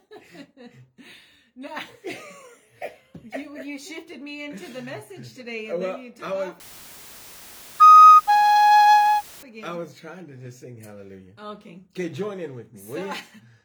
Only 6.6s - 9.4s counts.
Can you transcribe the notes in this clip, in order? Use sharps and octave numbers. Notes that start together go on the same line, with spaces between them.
D#6
G#5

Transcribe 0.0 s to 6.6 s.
no. you you shifted me into the message today, and Well, then you took was, off